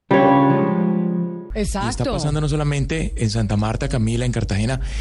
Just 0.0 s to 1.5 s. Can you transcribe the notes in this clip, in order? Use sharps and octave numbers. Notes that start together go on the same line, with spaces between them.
C#3 G3 D4 F4 C#5
F3 G#3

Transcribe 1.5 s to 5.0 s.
Exacto. Y está pasando no solamente en Santa Marta, Camila, en Cartagena,